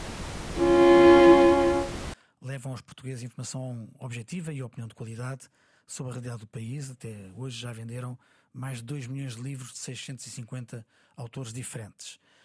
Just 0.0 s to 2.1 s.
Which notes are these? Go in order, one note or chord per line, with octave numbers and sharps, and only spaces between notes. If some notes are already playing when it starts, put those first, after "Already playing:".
C#4 F4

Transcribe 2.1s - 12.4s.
levam aos portugueses informação objetiva e opinião de qualidade sobre a realidade do país. Até hoje já venderam mais de 2 milhões de livros de 650 autores diferentes.